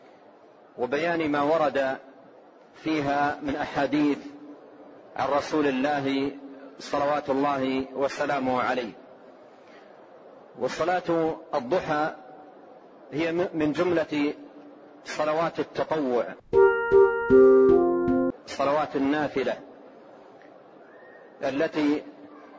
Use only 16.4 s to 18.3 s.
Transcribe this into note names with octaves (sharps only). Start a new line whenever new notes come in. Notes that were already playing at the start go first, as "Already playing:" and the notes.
G4 A#4
G4 A#4
C4 G4
F4
C4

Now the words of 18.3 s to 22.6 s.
صلوات النافلة التي